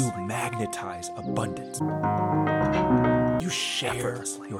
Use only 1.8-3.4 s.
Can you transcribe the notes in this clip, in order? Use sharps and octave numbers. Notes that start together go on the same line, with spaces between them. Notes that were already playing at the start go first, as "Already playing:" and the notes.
Already playing: G#2 D#3 F#3
D#4
G#2
F#3
D#3
D#4
C#2
F#3
B2
D#4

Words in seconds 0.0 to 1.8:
You magnetize abundance.